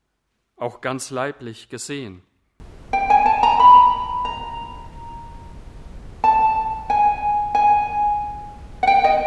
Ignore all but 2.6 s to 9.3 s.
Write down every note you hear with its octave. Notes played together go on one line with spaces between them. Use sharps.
G5
G#5
A5
A#5
B5
A#5
A5
G#5
G#5
F#5
G5
D#5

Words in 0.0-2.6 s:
auch ganz leiblich gesehen.